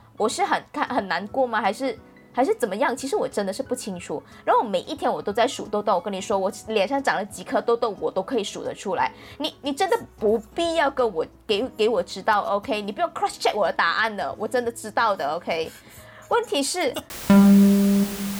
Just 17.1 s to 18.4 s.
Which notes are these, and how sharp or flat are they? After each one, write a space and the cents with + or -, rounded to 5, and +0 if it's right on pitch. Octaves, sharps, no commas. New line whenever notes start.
G3 +30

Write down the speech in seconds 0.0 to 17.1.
我是很看很难过吗？还是还是怎么样？其实我真的是不清楚。然后每一天我都在数痘痘，我跟你说，我脸上长了几颗痘痘，我都可以数得出来。你你真的不必要跟我给给我知道，OK？你不用 cross check 我的答案的，我真的知道的，OK？问题是